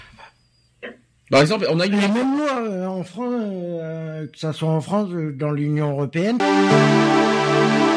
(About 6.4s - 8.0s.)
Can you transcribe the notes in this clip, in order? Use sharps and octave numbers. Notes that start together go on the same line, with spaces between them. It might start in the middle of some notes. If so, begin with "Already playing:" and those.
Already playing: G3 D4 G4
D3 A3 E4 G4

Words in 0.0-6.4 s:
par exemple, on a une... même loi euh, en France, euh, que ça soit en France, euh, dans l'Union européenne,